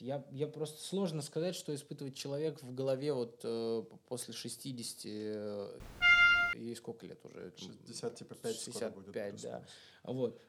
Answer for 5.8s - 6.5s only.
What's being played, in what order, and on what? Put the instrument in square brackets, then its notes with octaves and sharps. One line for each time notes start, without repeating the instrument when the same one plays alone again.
[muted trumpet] F5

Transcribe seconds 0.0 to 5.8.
Я, я просто сложно сказать, что испытывает человек в голове вот э, после 60, э,